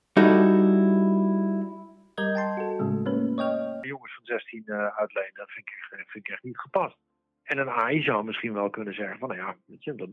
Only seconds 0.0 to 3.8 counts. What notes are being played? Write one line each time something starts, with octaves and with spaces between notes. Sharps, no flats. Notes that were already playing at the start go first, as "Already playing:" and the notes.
G3 D#4 E4 F#4 A4
G3 A#4 D#5 G6 G#6
G5 A5 C6
F#4 A4
A2 C#3 G#3 A3
A3 A#3 C#4 B4
C#5 D#5 G5 F6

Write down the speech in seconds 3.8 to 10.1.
jongens van 16 uitlenen. Dat vind ik, vind ik echt niet gepast. En een AI zou misschien wel kunnen zeggen: van nou ja, weet je, dat